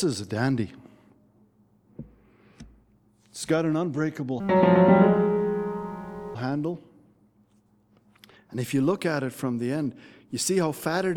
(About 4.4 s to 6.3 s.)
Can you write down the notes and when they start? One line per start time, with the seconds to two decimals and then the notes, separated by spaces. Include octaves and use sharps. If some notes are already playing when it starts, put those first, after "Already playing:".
Already playing: G3
4.49 F#3
4.63 F3
4.75 F#3
4.88 G3
5.01 G#3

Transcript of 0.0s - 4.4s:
is a dandy. It's got an unbreakable